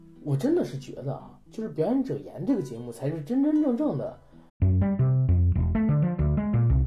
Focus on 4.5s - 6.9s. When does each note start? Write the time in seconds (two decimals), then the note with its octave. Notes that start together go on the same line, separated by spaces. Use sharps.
4.62 F#2
4.81 G3
4.99 C3
5.29 F2
5.55 E1
5.75 A3
5.89 D3
6.02 F3
6.19 D2
6.37 G#3
6.54 A#2
6.70 C2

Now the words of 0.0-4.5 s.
我真的是觉得啊，就是《表演者言》这个节目才是真真正正的